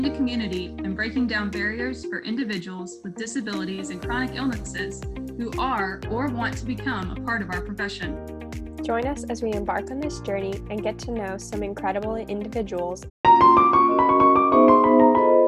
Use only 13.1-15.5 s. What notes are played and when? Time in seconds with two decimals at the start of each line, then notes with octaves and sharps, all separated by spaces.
13.25 A#3 C#4 F4 A#5
13.41 C6
13.57 D6
13.73 C#6
13.89 C#4 F#4 A#4 D#5
13.99 B5
14.09 C#6
14.20 C#6
14.36 D6
14.52 B3 D#4 G#4 C5 E5 C#6
14.68 C6
14.84 B5
15.00 A#5
15.15 F4 A4 C5 D#5 B5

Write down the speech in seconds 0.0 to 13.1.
a community and breaking down barriers for individuals with disabilities and chronic illnesses who are or want to become a part of our profession. Join us as we embark on this journey and get to know some incredible individuals